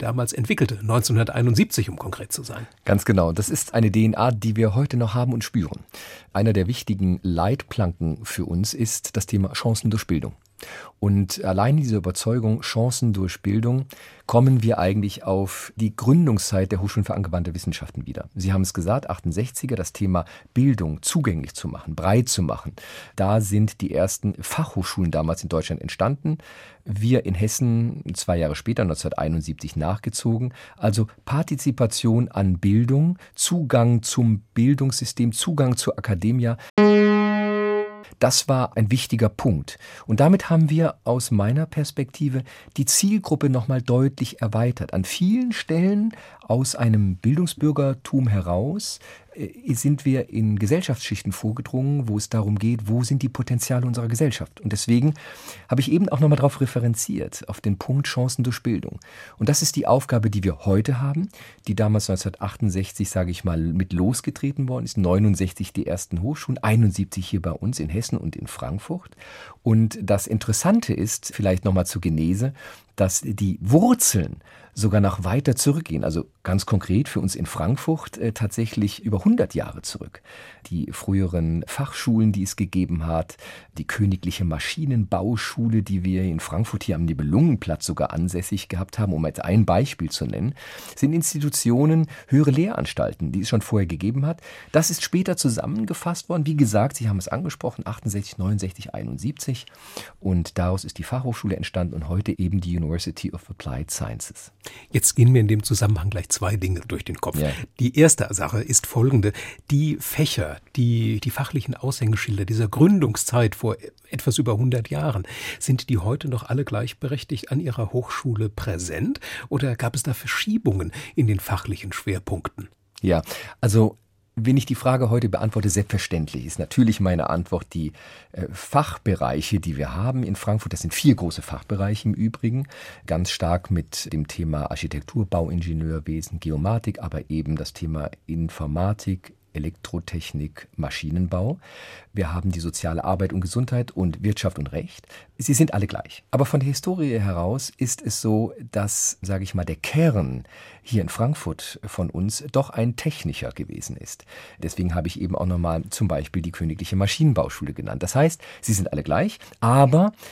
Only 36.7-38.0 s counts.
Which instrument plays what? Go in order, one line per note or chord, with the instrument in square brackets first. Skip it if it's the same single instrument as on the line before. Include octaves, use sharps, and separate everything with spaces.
[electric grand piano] G#3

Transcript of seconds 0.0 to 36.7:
damals entwickelte, 1971, um konkret zu sein? Ganz genau. Das ist eine DNA, die wir heute noch haben und spüren. Einer der wichtigen Leitplanken für uns ist das Thema Chancen durch Bildung. Und allein diese Überzeugung, Chancen durch Bildung, kommen wir eigentlich auf die Gründungszeit der Hochschulen für angewandte Wissenschaften wieder. Sie haben es gesagt, 68er, das Thema Bildung zugänglich zu machen, breit zu machen. Da sind die ersten Fachhochschulen damals in Deutschland entstanden. Wir in Hessen zwei Jahre später, 1971, nachgezogen. Also Partizipation an Bildung, Zugang zum Bildungssystem, Zugang zur Akademie,